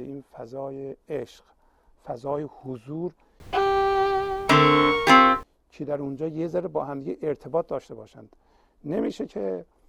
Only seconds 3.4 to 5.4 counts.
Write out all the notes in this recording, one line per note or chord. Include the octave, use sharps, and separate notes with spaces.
G4
D3 A3 C4 A#4 C#6
C4 F4 G4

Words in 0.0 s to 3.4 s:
به این فضای عشق فضای حضور